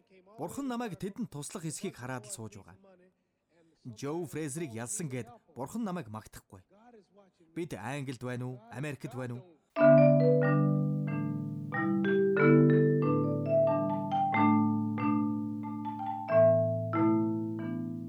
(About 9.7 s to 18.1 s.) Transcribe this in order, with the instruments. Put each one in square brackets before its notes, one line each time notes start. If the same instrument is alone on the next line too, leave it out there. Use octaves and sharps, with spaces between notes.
[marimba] D3 B3 D4 E5
D5
B4
D3 G3 D4
A2 E3 A3 D4
B2 G3 E4
G4
D3 B3 E4 A4
A4
A2 A3 D4 B4
D5
E5
E3 G3 D4 A5
A5
G5
A2 A3 D4
B2 A3 D4
B2 A3 D4 A5
A5
G5
A5
A2 E3 B3 E5
B2 A3 E4
E3 B3 D4